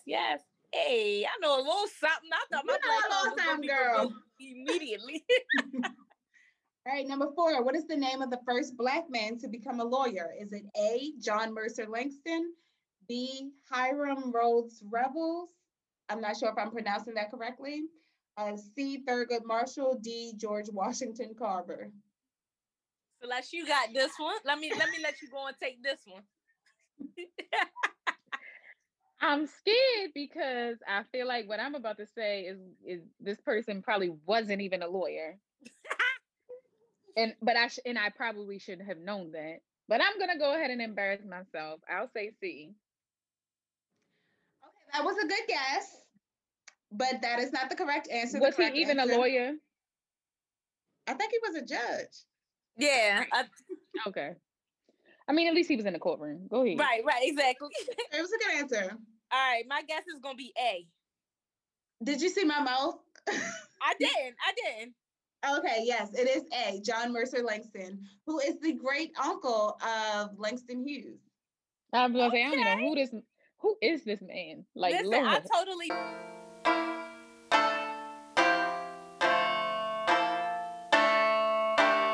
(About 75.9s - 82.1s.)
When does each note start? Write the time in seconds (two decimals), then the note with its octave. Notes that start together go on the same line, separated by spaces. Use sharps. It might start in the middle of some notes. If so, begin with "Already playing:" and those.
Already playing: F3 A3 E4 A#4
76.65 A#3 E4 A#4
77.52 A3 D4 A4
78.37 F3 C4 E4 G4
79.21 D3 F3 A3 C4
80.07 F3 A#3 E4 A4
80.92 A3 D4 A4
81.78 A3 D4 G4 A#4